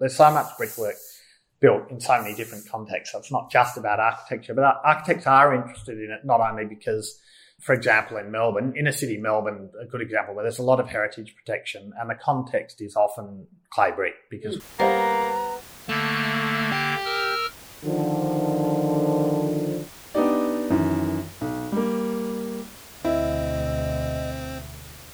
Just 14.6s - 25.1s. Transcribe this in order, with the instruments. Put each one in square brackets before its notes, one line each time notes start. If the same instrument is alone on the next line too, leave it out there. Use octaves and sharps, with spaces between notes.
[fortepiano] G3 C5 F5 [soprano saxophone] A#3 [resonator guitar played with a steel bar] B3 [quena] A#5
[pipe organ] D3 A#3 [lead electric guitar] A3
[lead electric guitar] G4
[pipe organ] A#4 E6 F6
[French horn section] D3 D#3 F3
[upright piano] B3 D4 D#4 G4 D5
F#2 D#3 E3
B1
G3 A#3
[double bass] D2 B2 [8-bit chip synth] C4 [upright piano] E4 [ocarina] D#5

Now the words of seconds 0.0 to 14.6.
There's so much brickwork built in so many different contexts. So it's not just about architecture, but architects are interested in it not only because for example, in Melbourne, inner city Melbourne, a good example where there's a lot of heritage protection and the context is often clay brick because mm.